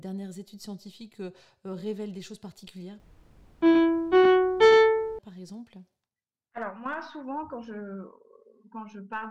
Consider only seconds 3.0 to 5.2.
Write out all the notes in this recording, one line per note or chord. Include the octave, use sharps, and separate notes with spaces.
E4
F#4
A4